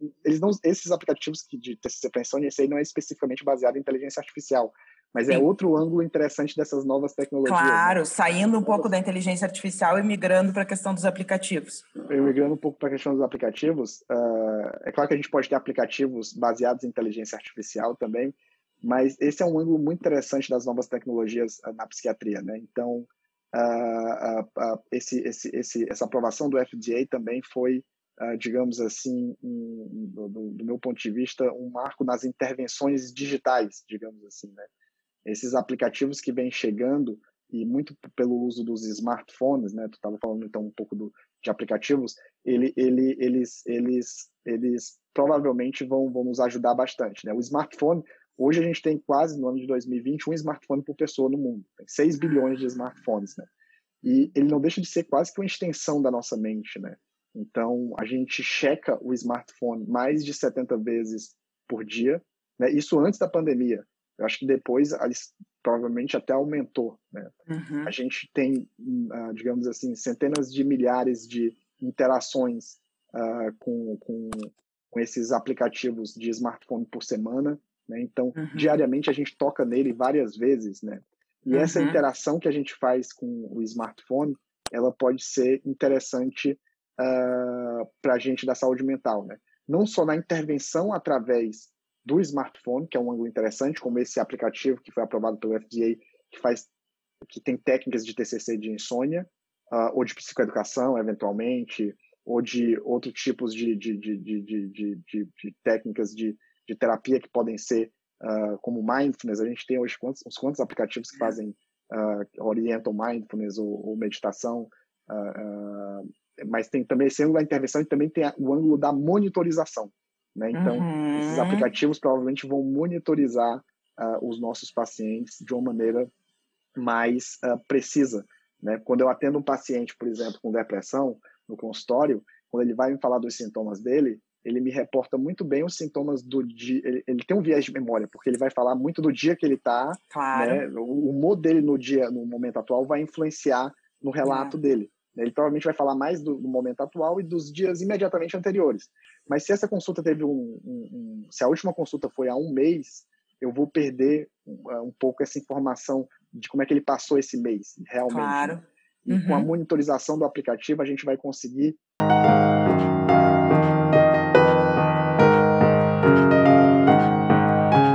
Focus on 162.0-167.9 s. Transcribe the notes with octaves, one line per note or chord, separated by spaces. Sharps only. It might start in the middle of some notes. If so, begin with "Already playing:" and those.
Already playing: G#2 D#3 A#5
F#5
G#2 D#3 F5
F#2 D#3
F#2 D#3 F5
F2 D#3
F2 D#3 D#5
D#5
F2 D#3 B4
F2 D#3
G#2 D#3 A#4
G#2 D#3
F#2 C#3 A#4
D#5
F#2 C#3 F5
G#2 D#3 F#5
G#2 D#3
C#3 G#5